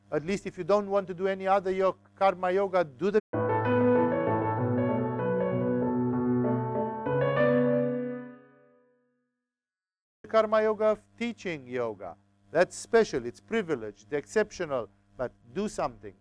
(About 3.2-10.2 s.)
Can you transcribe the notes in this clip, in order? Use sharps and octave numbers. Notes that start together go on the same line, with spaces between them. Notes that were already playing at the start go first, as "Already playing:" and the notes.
A2 B4
A4
B3 B4
B4
E3 A4
C#5
A2 A4
A4
B2 B4
C#5
A3
A4
F#3 B4
C#5
B2
B4
B2 A4
B2
A3
A3
C#3 B4
C#5
B3 D5